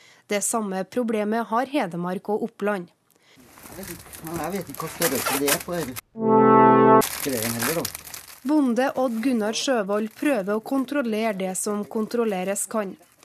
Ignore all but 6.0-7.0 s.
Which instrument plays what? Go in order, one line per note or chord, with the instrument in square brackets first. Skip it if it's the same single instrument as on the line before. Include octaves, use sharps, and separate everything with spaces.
[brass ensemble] C3 E3 A3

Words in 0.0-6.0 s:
Det samme problemet har Hedmark og Oppland. Jeg vet ikke hva størrelse det er på